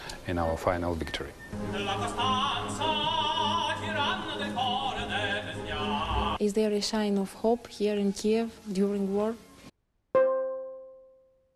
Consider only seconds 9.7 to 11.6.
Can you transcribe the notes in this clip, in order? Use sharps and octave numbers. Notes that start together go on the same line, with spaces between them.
C5